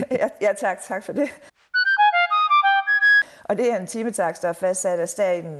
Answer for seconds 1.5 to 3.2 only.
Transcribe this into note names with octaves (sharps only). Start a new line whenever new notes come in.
F#6
G6
G#5
F5
D#6
D6
G5
G#6
G#6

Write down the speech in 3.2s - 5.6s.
Og det er en timetakst, der er fastsat af staten.